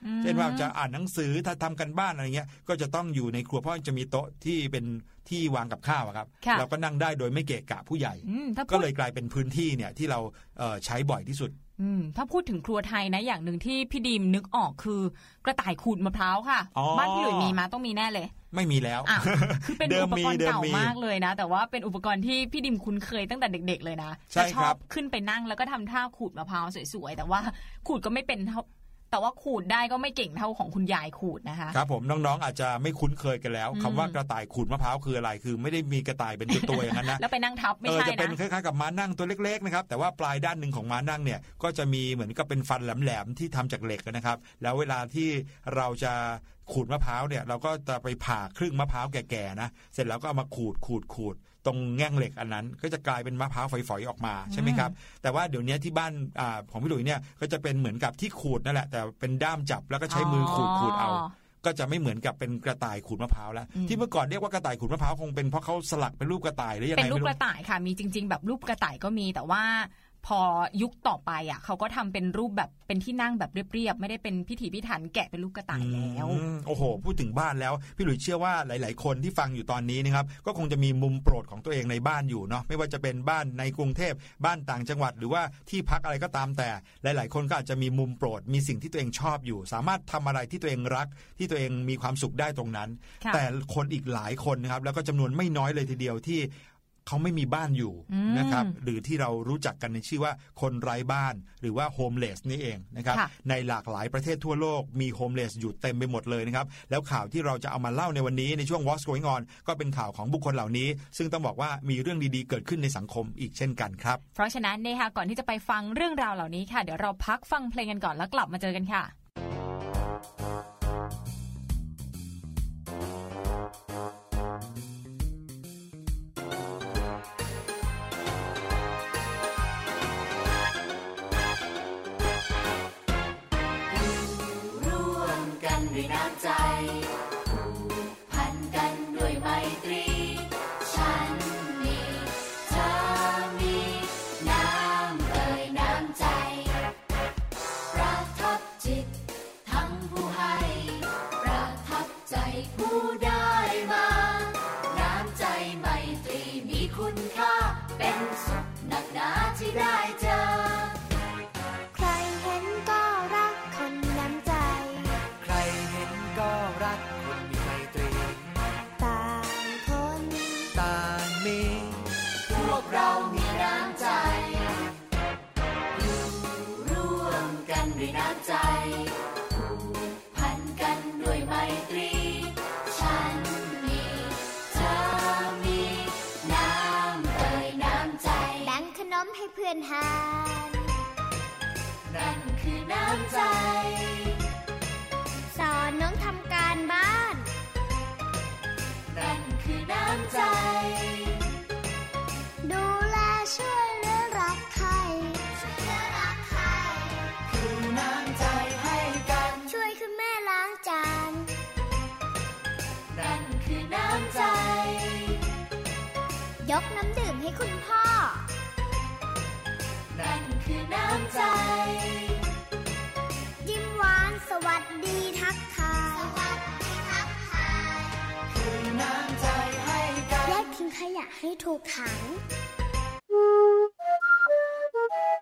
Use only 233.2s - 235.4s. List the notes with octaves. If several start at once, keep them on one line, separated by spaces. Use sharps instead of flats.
G#4
F5
F6
D5
A#4
E5 G#5